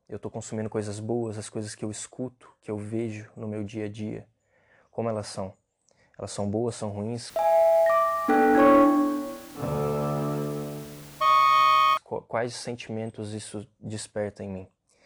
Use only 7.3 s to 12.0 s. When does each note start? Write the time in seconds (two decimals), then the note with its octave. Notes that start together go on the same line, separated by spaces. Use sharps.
7.36 E5 G#5
7.86 D6 A#6
8.28 B3 D4 A4 G5 F#6
8.55 D4 E4 C#5 C#6
9.56 D2 D3
11.21 D#5 C#6